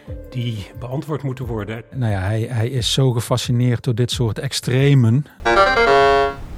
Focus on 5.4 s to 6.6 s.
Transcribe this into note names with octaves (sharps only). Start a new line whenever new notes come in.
A#2
G3
C4
A#3
C#3